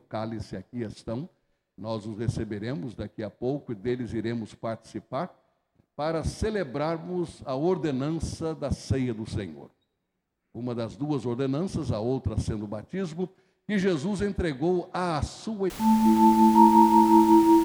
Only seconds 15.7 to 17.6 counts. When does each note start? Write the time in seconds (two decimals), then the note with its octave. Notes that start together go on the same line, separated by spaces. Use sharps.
15.79 A3 A5
16.05 E4
16.16 A5
16.29 A3
16.54 E4 A#5
16.79 A3
17.04 E4
17.29 E4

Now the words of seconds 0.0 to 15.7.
cálice aqui estão. Nós os receberemos daqui a pouco e deles iremos participar para celebrarmos a ordenança da ceia do Senhor. Uma das duas ordenanças, a outra sendo o batismo, que Jesus entregou à sua